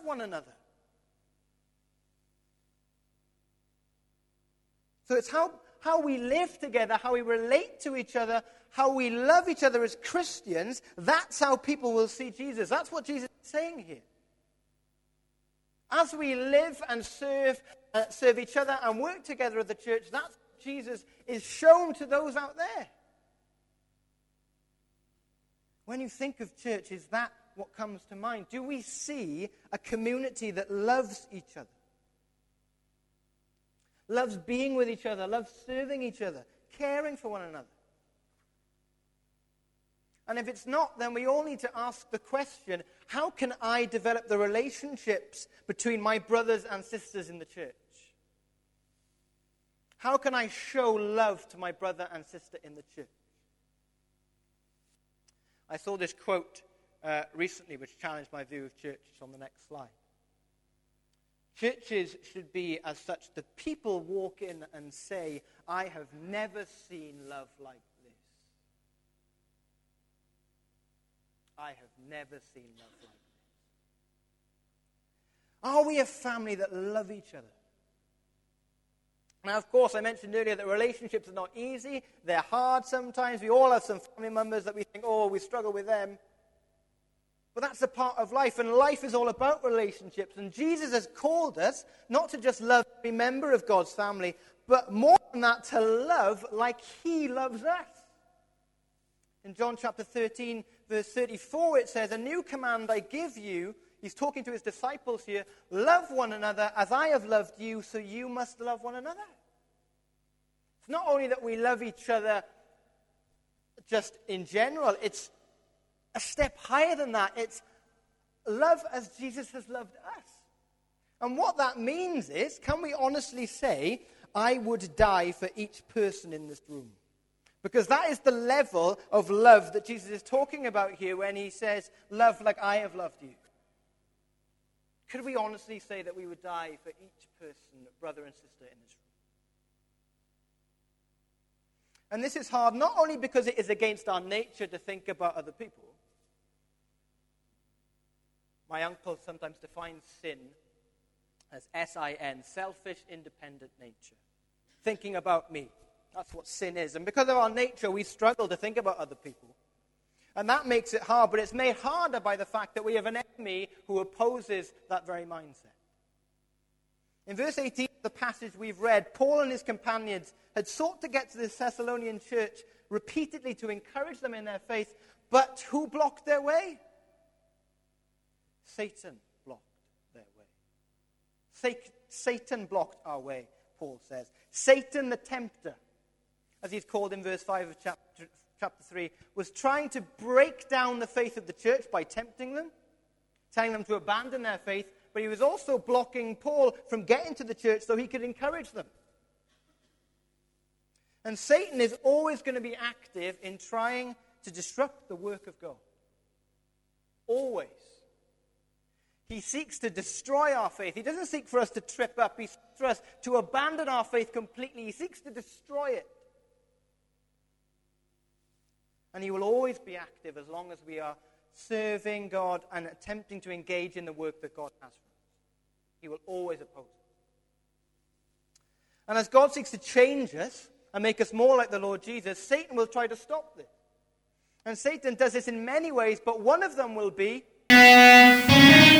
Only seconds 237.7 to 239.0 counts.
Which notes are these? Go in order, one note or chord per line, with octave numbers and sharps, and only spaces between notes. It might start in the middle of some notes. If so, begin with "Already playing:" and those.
Already playing: B3
C#4
C#4
D#4
D#4